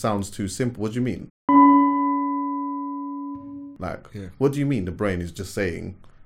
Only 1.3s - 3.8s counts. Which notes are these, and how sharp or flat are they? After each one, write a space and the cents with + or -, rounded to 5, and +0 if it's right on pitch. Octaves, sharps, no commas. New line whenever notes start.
C#4 +35 B5 +20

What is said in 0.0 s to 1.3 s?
sounds too simple. What do you mean?